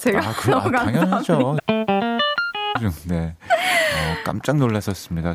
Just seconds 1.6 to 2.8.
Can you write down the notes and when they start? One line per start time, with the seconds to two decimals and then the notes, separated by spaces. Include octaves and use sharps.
1.69 A3
1.88 G3
2.02 A#3
2.19 D5
2.38 F6
2.55 G#4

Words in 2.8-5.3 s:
좀, 네. 어, 깜짝 놀랐었습니다.